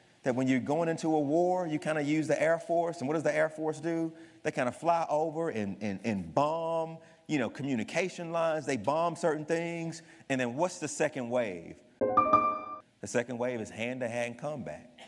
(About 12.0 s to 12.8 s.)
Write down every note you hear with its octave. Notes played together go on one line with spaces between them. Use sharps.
C5
F#5
D6
D#5
D6